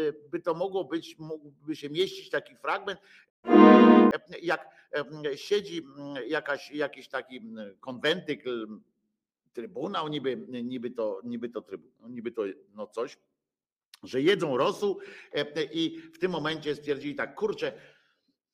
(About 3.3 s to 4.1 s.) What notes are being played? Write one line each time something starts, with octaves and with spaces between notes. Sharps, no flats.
G#3 A#3 B3 D#4 F4